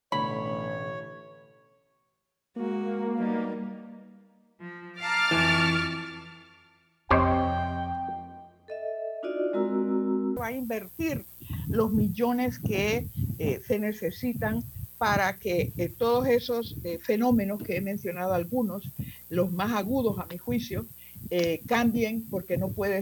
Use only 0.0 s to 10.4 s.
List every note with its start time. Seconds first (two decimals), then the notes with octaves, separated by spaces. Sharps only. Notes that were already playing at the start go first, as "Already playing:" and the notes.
0.12 A1 B2 D3 A3 C#5 B5
2.56 G#3 A#3 F#4
3.16 G3 B3 D#4
4.61 F3
4.99 F5 A5 A#5 D6 F6 A6
5.31 F2 E3 A5 C#6
7.11 F2 C3 G4 C5 C#5 D#5 G5
8.68 A4 D#5 E5
9.23 D4 D#4 F4 F#4 D5 D#5
9.53 G#3 C4 F#4 A#4 A#5 E6